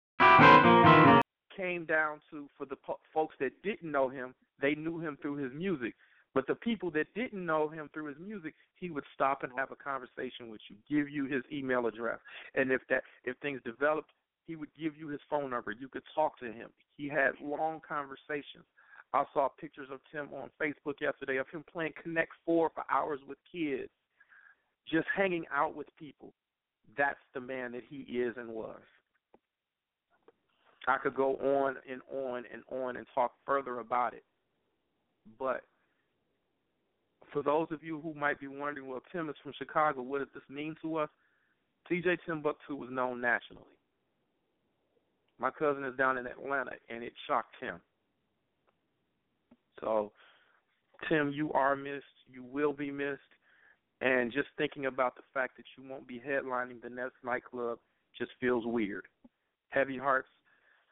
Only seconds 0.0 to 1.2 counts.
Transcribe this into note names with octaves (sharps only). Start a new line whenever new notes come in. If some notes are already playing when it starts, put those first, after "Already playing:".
E4 F#4 G4
D#3 B3 C#4 A4 B4 C5
F3 A#3
D#3 E3 F4 E5
C#3 A#3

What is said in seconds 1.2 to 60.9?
came down to for the po- folks that didn't know him, they knew him through his music. But the people that didn't know him through his music, he would stop and have a conversation with you, give you his email address, and if that if things developed He would give you his phone number. You could talk to him. He had long conversations. I saw pictures of Tim on Facebook yesterday of him playing Connect Four for hours with kids, just hanging out with people. That's the man that he is and was. I could go on and on and on and talk further about it. But for those of you who might be wondering, well, Tim is from Chicago, what does this mean to us? DJ Timbuktu was known nationally. My cousin is down in Atlanta, and it shocked him. So, Tim, you are missed. You will be missed. And just thinking about the fact that you won't be headlining the next nightclub just feels weird. Heavy Hearts